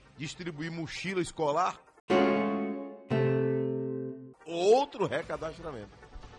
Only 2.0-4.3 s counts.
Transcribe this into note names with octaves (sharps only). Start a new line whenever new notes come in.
G#3 A3 C#4 F4 F#4
C3 A3